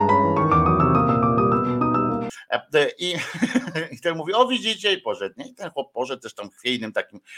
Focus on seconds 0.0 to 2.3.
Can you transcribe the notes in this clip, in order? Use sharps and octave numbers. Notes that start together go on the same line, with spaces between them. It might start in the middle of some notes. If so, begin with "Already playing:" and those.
Already playing: G2 G#3 A5 A#5
C#4 B5
E3
D#3 C#6
E2 D6
F#3 D#6
C3 E6
A#3 D#6
A#2 E6
A#2 D6
G3 D#6
B3 E6
B2
D#4 D#6
G3 E6
A#3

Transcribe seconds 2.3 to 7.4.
E, I, i ten mówi, o widzicie, i poszedł, nie? I ten chłop poszedł też tam chwiejnym takim